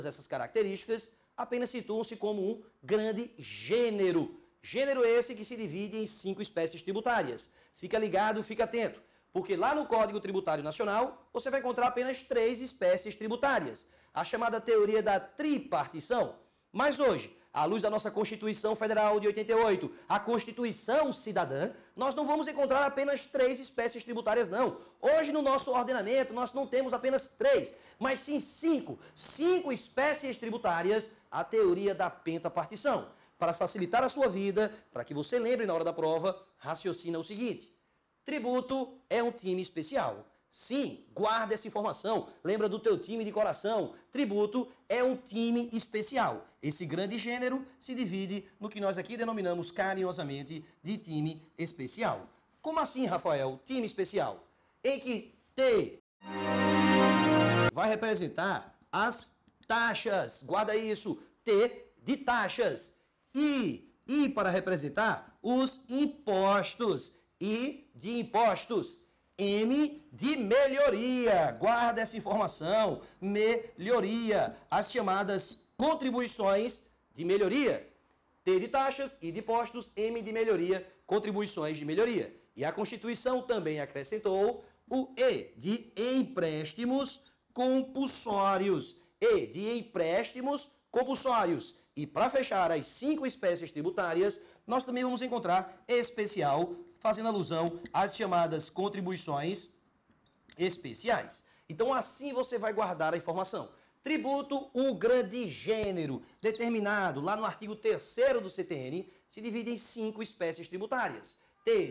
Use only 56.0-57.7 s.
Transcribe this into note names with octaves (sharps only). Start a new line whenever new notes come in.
G2 G3 C4 D#4 A#5
C6
A#2 F3 D#4 F6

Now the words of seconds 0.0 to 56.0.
essas características apenas situam-se como um grande gênero. Gênero esse que se divide em cinco espécies tributárias. Fica ligado, fica atento, porque lá no Código Tributário Nacional você vai encontrar apenas três espécies tributárias. A chamada teoria da tripartição. Mas hoje, à luz da nossa Constituição Federal de 88, a Constituição Cidadã, nós não vamos encontrar apenas três espécies tributárias, não. Hoje, no nosso ordenamento, nós não temos apenas três, mas sim cinco. Cinco espécies tributárias, a teoria da pentapartição. Para facilitar a sua vida, para que você lembre na hora da prova, raciocina o seguinte: tributo é um time especial. Sim, guarda essa informação. Lembra do teu time de coração. Tributo é um time especial. Esse grande gênero se divide no que nós aqui denominamos carinhosamente de time especial. Como assim, Rafael? Time especial? Em que T